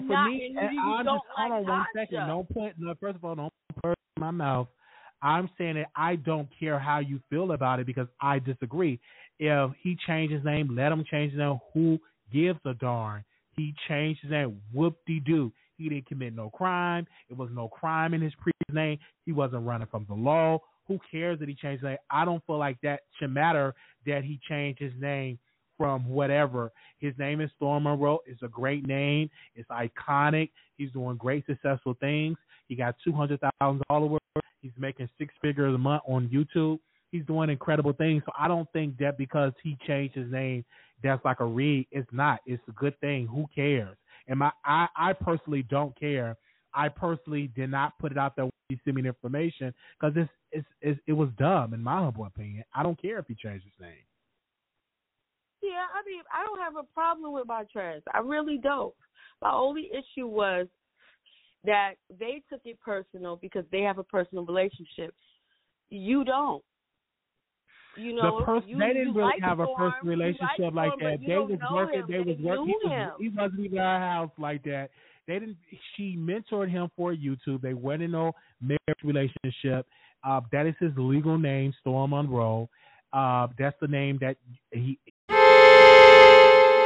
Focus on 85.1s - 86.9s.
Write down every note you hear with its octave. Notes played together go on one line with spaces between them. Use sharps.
G#4 A4 C5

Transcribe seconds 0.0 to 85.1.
For not, me, and eh, you, I'm just hold like on one second. Don't put no. First of all, don't put in my mouth. I'm saying that I don't care how you feel about it because I disagree. If he changed his name, let him change his name. Who gives a darn? He changed his name. Whoop-de-doo. He didn't commit no crime. It was no crime in his previous name. He wasn't running from the law. Who cares that he changed his name? I don't feel like that should matter that he changed his name from whatever. His name is Storm Monroe. It's a great name. It's iconic. He's doing great, successful things. He got 200,000 followers. He's making six figures a month on YouTube. He's doing incredible things. So I don't think that because he changed his name, that's like a read. It's not. It's a good thing. Who cares? And my, I, I personally don't care. I personally did not put it out there when he sent me the information because it's, it's, it's, it was dumb in my humble opinion. I don't care if he changed his name. Yeah, I mean, I don't have a problem with my trans. I really don't. My only issue was that they took it personal because they have a personal relationship. You don't. You know, the person you, they didn't really like have a personal relationship like like that. They was working. They was working. He, was, he wasn't even at our house like that. They didn't. She mentored him for YouTube. They weren't in no marriage relationship. Uh, that is his legal name, Storm Monroe. Uh, that's the name that he.